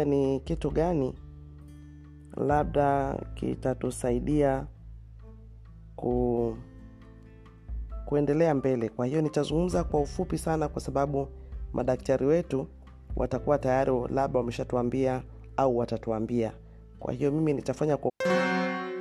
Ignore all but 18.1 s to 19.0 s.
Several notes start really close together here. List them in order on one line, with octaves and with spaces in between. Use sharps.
C5 F#3 F#4 C4